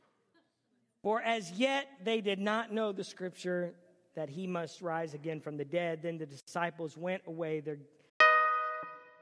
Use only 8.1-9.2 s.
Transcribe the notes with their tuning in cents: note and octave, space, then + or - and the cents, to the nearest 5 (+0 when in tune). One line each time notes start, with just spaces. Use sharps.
B4 +0 D#5 +0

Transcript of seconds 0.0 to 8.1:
For as yet they did not know the scripture that he must rise again from the dead. Then the disciples went away their